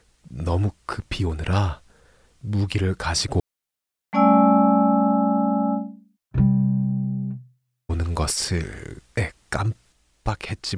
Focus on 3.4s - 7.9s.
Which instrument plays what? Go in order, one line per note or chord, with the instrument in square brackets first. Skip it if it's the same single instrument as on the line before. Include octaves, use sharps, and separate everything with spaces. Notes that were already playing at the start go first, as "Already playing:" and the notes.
[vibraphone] G3 A3 C#4 D5 G#5 E6
[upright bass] C3 G3